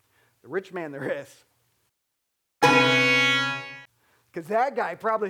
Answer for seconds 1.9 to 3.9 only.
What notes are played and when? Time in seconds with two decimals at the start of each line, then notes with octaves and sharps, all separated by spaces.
2.63 C3 C#4 B4 G#5